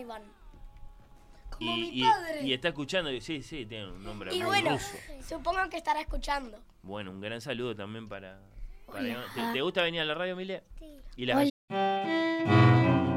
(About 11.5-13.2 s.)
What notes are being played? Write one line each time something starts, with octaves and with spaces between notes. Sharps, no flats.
G3
E4
G#2 B2 E4
F#2 C3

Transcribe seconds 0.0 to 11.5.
Iván. Como y, mi y- padre. y está escuchando, y- sí, sí, tiene un nombre Y muy bueno, ruso. supongo que estará escuchando. Bueno, un gran saludo también para... para Hola. ¿Te, te gusta venir a la radio, Mile? Sí, ¿Y las Hola.